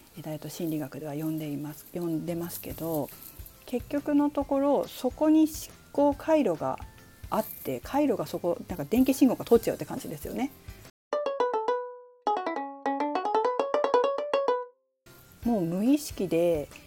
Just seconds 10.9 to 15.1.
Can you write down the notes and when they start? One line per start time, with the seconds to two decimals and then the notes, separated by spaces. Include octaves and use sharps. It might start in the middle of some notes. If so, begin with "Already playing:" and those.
11.13 D5
11.26 C#5
11.40 B4
11.54 A4
11.68 B4
12.27 G#4
12.37 F#4
12.46 E4
12.56 C#4
12.86 C#4
13.00 D4
13.15 F#4
13.25 G#4
13.35 A4
13.45 B4
13.59 C#5
13.74 D5
13.84 C#5
13.94 B4
14.04 C#5
14.18 D5
14.33 C#5
14.48 B4